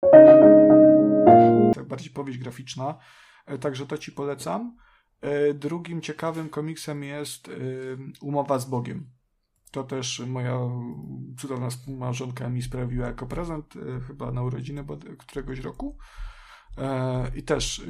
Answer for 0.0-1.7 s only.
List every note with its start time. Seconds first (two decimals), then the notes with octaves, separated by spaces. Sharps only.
0.03 C#5
0.13 C#3 D#4 D#5
0.27 D#4 D#5
0.42 G#3 D#4 D#5
0.70 C#3 D#4 D#5
0.98 G#3
1.26 A#2 F4 F5
1.56 G#3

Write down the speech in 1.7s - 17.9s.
tak bardziej powieść graficzna. E, także to ci polecam. E, drugim ciekawym komiksem jest e, Umowa z Bogiem. To też moja cudowna współmałżonka mi sprawiła jako prezent, e, chyba na urodziny któregoś roku. I też